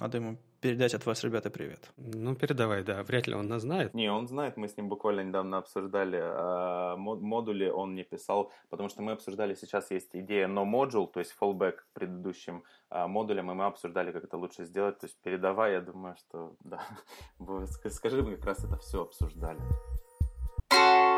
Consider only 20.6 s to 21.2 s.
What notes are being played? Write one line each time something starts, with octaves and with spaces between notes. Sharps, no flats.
C#4 F#4 A4 C6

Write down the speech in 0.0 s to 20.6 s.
Надо ему передать от вас, ребята, привет. Ну, передавай, да. Вряд ли он нас знает. Не, он знает. Мы с ним буквально недавно обсуждали э, модули, он не писал, потому что мы обсуждали, сейчас есть идея no module, то есть fallback к предыдущим э, модулям, и мы обсуждали, как это лучше сделать. То есть передавай, я думаю, что, да, скажи, мы как раз это все обсуждали.